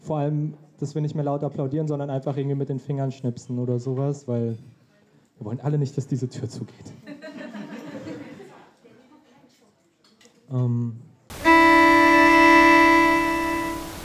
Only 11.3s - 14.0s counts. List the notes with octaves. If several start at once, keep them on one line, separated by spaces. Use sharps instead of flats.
D4 E4